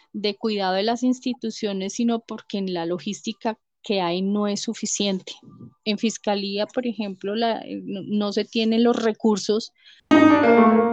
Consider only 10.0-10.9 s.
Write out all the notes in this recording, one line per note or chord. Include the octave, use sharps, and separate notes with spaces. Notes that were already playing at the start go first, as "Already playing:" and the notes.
D#4
D4
A#3
A3
A#3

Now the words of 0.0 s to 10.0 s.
cuidado de las instituciones, sino porque en la logística que hay no es suficiente. En fiscalía, por ejemplo, no, se tienen los recursos